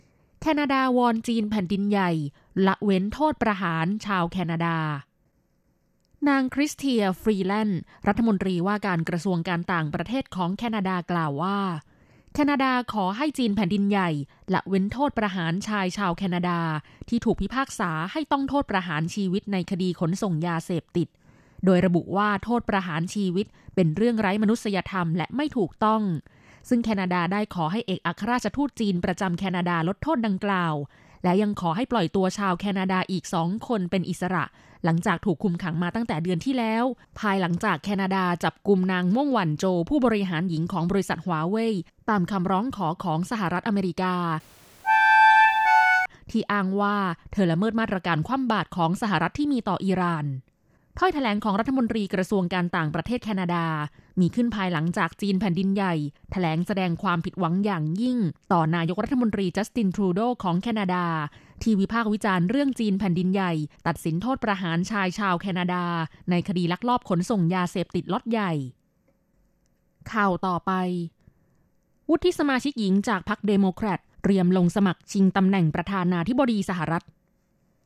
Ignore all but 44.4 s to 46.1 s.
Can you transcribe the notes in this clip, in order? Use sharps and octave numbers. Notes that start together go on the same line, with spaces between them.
G5 A5
F#5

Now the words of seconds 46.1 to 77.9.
ที่อ้างว่าเธอละเมิดมาตรการคว่ำบาตรของสหรัฐที่มีต่ออิหร่านถ้อยแถลงของรัฐมนตรีกระทรวงการต่างประเทศแคนาดามีขึ้นภายหลังจากจีนแผ่นดินใหญ่แถลงแสดงความผิดหวังอย่างยิ่งต่อนายกรัฐมนตรีจัสตินทรูโดของแคนาดาที่วิพากษ์วิจารณ์เรื่องจีนแผ่นดินใหญ่ตัดสินโทษประหารชายชาวแคนาดาในคดีลักลอบขนส่งยาเสพติดล็อตใหญ่ข่าวต่อไปวุฒิสมาชิกหญิงจากพรรคเดโมแครตเตรียมลงสมัครชิงตำแหน่งประธานาธิบดีสหรัฐ